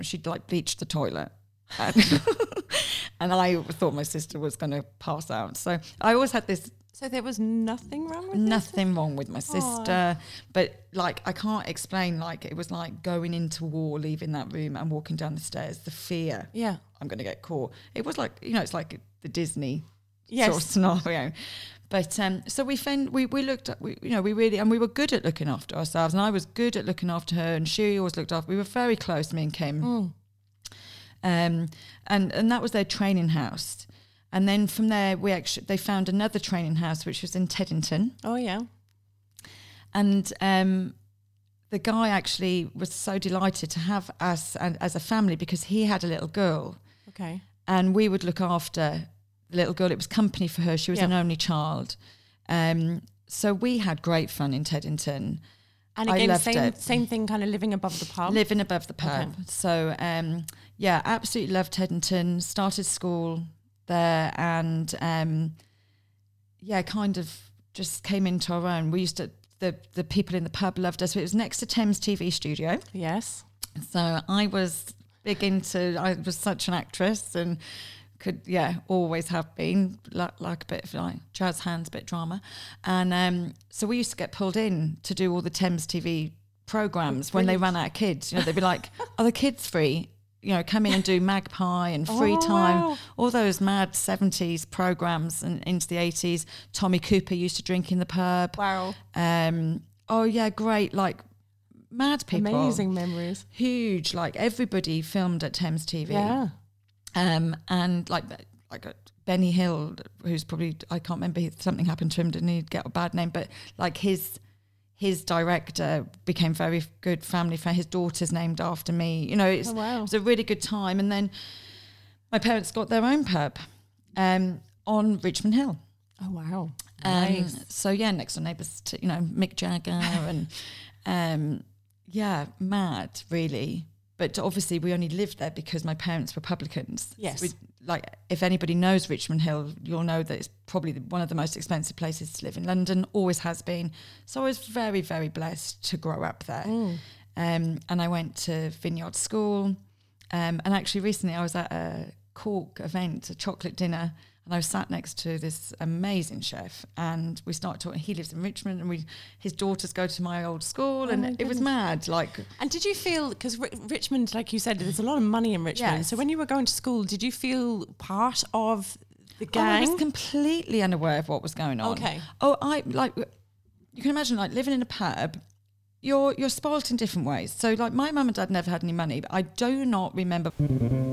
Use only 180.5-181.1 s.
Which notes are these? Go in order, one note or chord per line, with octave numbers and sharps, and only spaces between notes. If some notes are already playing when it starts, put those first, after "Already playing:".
D3
C3
A#2
C3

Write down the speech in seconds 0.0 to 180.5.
and she'd like bleached the toilet and, and I thought my sister was going to pass out so I always had this So there was nothing wrong with nothing wrong with my sister but like I can't explain like it was like going into war leaving that room and walking down the stairs the fear Yeah. I'm going to get caught it was like you know it's like the Disney Yes. sort of scenario. But um, so we found we we looked at we you know we really and we were good at looking after ourselves and I was good at looking after her and she always looked after. We were very close, me and Kim. Mm. Um, and and that was their training house. And then from there we actually they found another training house which was in Teddington. Oh yeah. And um, the guy actually was so delighted to have us and, as a family because he had a little girl Okay. and we would look after the little girl. It was company for her. She was Yeah. an only child. Um, so we had great fun in Teddington. And I again, loved same it. same thing, kind of living above the pub. living above the pub. Okay. So um, yeah, absolutely loved Teddington. Started school there, and um, yeah, kind of just came into our own. We used to the the people in the pub loved us. It was next to Thames TV studio, yes. so I was big into. I was such an actress and. Could yeah, always have been like, like a bit of like jazz hands, a bit drama, and um, so we used to get pulled in to do all the Thames TV programs when they ran out of kids. You know, they'd be like, "Are the kids free?" You know, come in and do Magpie and Free Oh, Time, wow. all those mad seventies programs and into the eighties. Tommy Cooper used to drink in the pub. Wow. Um, oh yeah, great! Like mad people, Amazing memories. huge. Like everybody filmed at Thames TV. Yeah. Um, and like like Benny Hill, who's probably I can't remember something happened to him, didn't he get a bad name? But like his his director became very good family friend. His daughter's named after me. You know, it's, Oh, wow. it was a really good time. And then my parents got their own pub um, on Richmond Hill. Oh wow. Um, So yeah, next door neighbours to you know Mick Jagger and um, yeah, mad really. But obviously, we only lived there because my parents were publicans. Yes. we, like if anybody knows Richmond Hill, you'll know that it's probably one of the most expensive places to live in London. Always has been. So I was very, very blessed to grow up there. Um, and I went to Vineyard School. Um, and actually, recently I was at a Cork event, a chocolate dinner, and I was sat next to this amazing chef. And we started talking. He lives in Richmond, and we his daughters go to my old school, and Oh my it was mad. Like, And did you feel because Richmond, like you said, there's a lot of money in Richmond. Yes. So when you were going to school, did you feel part of the Oh, I gang? was completely unaware of what was going on. Okay. Oh, I like you can imagine like living in a pub. You're you're spoilt in different ways. So like my mum and dad never had any money, but I do not remember